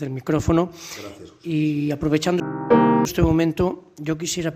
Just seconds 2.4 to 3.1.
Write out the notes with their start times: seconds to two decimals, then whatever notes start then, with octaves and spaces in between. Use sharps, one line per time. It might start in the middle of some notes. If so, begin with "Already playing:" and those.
Already playing: C2 C3 D#3
2.70 C2 C3 D#3 A#3